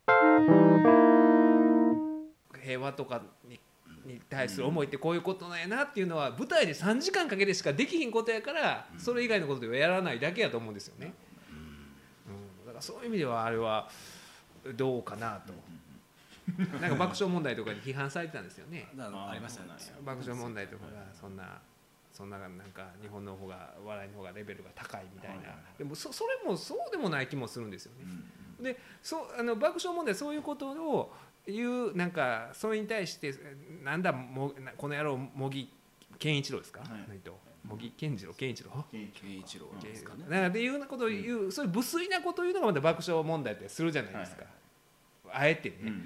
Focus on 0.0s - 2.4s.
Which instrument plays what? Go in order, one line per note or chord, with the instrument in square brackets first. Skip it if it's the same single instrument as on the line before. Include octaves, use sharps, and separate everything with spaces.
[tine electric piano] A4 C5 F5
[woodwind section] D#4
[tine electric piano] E3 G3
A#3 E4